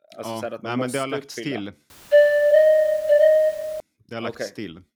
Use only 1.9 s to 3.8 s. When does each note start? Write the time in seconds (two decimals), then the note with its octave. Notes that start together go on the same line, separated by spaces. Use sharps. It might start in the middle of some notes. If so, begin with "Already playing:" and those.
2.12 D5
2.53 D#5
3.09 D5
3.20 D#5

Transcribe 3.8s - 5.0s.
Det har lagts okay. till.